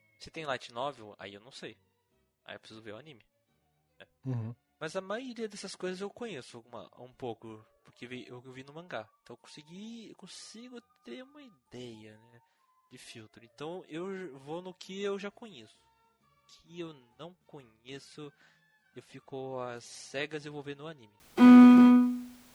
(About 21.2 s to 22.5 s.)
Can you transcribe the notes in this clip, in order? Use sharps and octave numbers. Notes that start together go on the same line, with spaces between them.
B3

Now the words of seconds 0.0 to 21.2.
Se tem light novel, aí eu não sei. Aí eu preciso ver o anime. Uhum. Mas a maioria dessas coisas eu conheço uma, um pouco, porque vi- eu vi no mangá. Então eu consegui, eu consigo ter uma ideia, né, de filtro. Então eu vou no que eu já conheço. O que eu não conheço, eu fico às cegas e vou ver no anime.